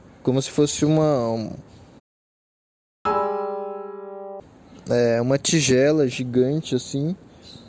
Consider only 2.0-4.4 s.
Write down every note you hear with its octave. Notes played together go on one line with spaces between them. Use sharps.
G3 G#3 G#5 E6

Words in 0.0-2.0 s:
Como se fosse uma.